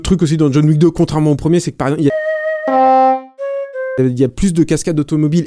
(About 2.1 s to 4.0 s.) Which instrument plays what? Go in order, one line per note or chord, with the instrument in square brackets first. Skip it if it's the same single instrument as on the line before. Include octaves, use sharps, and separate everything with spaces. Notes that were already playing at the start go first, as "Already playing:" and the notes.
Already playing: [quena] D#5
[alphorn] C4
[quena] C#5
C5